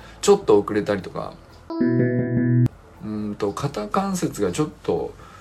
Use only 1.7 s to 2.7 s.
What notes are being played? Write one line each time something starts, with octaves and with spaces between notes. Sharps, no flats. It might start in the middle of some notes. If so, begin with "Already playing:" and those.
Already playing: E4
B2
B2
B2
B2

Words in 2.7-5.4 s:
うんと肩関節がちょっと